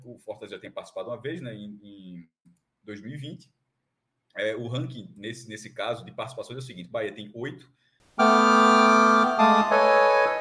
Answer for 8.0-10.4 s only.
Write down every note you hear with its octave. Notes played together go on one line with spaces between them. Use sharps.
A3 B3 G5 D6 F6
G#3 A3 F5 A5 D6 D#6
A4 B4 C#5 D#5 G#5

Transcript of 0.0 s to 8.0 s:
O Fortaleza já tem participado uma vez, né, em, em 2020. É, o ranking, nesse, nesse caso, de participações é o seguinte: Bahia tem 8,